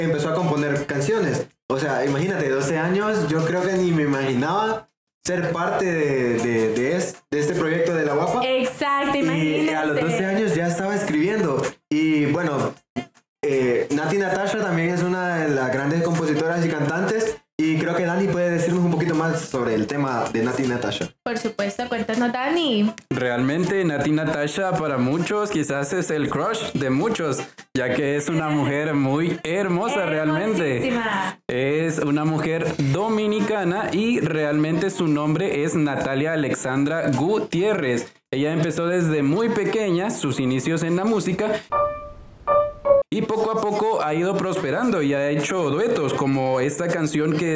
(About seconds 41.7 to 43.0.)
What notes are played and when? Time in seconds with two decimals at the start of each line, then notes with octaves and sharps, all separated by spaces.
41.72 D5 D6
42.47 D5 D6
42.85 C#5 C#6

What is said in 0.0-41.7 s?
empezó a componer canciones. O sea, imagínate, 12 años, yo creo que ni me imaginaba ser parte de Y bueno, eh, Nati Natasha también es una de las grandes compositoras y cantantes. Y creo que Dani puede decirnos un poquito más sobre el tema de Nati Natasha. Por supuesto, cuéntanos, Dani. Realmente Nati Natasha para muchos quizás es el crush de muchos, ya que es una mujer muy hermosa realmente. Es una mujer dominicana y realmente su nombre es Natalia Alexandra Gutiérrez. Ella empezó desde muy pequeña sus inicios en la música